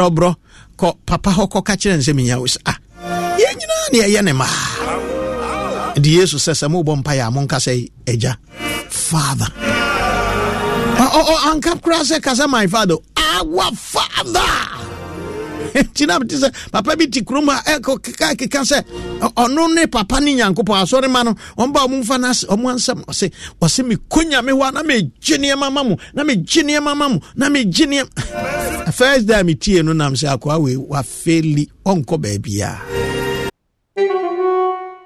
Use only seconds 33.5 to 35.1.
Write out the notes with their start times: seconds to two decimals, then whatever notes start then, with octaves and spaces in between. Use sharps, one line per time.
33.97 G4
34.09 F#4
34.22 F4
34.34 F#4